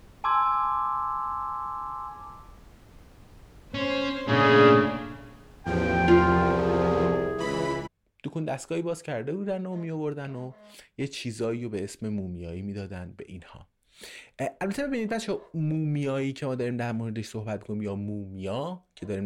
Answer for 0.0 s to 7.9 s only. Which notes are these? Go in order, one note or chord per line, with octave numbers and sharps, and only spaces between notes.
G#5 A5 C6 D6 E6 G#6
C#4 C5
A#2 C#3 A3 D4 G#4
A1 E2 F3 G5
C2 F4
G#4
C#2 E3 B5